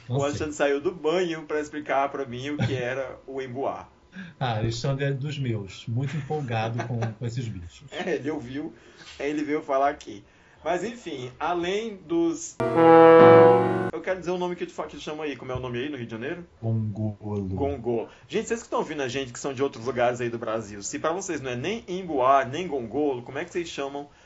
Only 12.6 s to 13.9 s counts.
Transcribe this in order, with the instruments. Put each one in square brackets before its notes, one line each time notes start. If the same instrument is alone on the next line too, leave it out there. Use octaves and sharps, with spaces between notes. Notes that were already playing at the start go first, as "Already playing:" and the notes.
Already playing: [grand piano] B2 A#3 E4 A#4 E5
[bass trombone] E3
[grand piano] A#2 F#3 C#4 F#4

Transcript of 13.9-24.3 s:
Eu quero dizer o nome que tu, que tu chama aí, como é o nome aí no Rio de Janeiro? Gongolo. Gongô. Gente, vocês que estão ouvindo a gente, que são de outros lugares aí do Brasil, se pra vocês não é nem emboá, nem gongolo, como é que vocês chamam